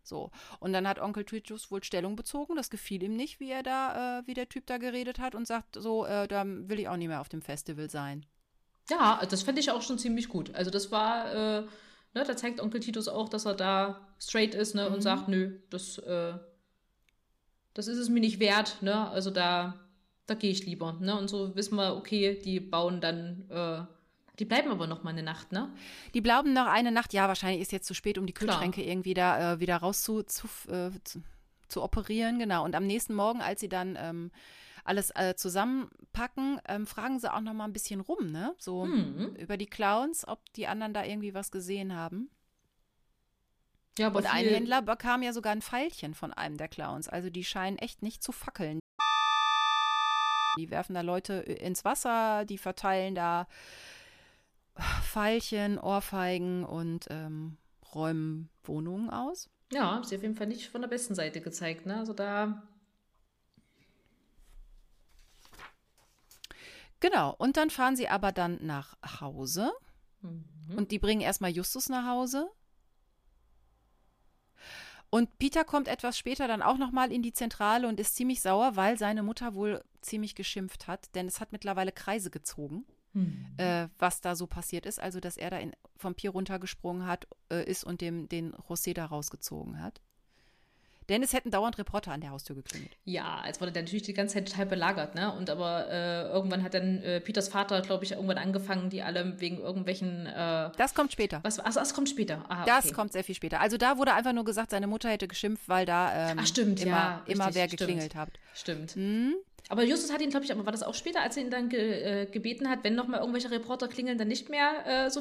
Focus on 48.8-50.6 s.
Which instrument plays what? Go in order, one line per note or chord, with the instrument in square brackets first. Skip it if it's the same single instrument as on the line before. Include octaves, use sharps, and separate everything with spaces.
[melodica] A5 D6 D#6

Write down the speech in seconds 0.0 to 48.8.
So. Und dann hat Onkel Titus wohl Stellung bezogen. Das gefiel ihm nicht, wie er da, äh, wie der Typ da geredet hat und sagt, so, äh, da will ich auch nicht mehr auf dem Festival sein. Ja, das fände ich auch schon ziemlich gut. Also das war, äh, ne, da zeigt Onkel Titus auch, dass er da straight ist, ne, mhm. und sagt, nö, das, äh, das ist es mir nicht wert, ne? Also da da gehe ich lieber. Ne? Und so wissen wir, okay, die bauen dann, äh, die bleiben aber noch mal eine Nacht, ne? Die bleiben noch eine Nacht, ja, wahrscheinlich ist jetzt zu spät, um die Kühlschränke Klar. irgendwie da äh, wieder raus zu, zu, äh, zu, zu, operieren, genau. Und am nächsten Morgen, als sie dann ähm, alles äh, zusammenpacken, ähm, fragen sie auch noch mal ein bisschen rum, ne? So mhm. über die Clowns, ob die anderen da irgendwie was gesehen haben. Ja, aber und ein Händler bekam ja sogar ein Pfeilchen von einem der Clowns. Also die scheinen echt nicht zu fackeln.